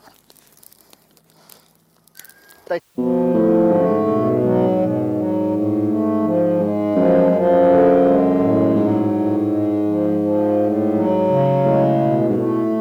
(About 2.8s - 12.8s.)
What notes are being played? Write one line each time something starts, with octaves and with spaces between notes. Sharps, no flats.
B2 F3
A2 D3
G#2 A3
F#2
G#2
B2
G#2 F#3
B2
F#3
A2
A3
F3
G#2 G#3
F#2 F3
F#2 F3
D3
G#3
A2
G#2 F#3
A2
G#3
F3
F3
A2
F#3
C#3
A2 G#3
B2
G#2
A2 A3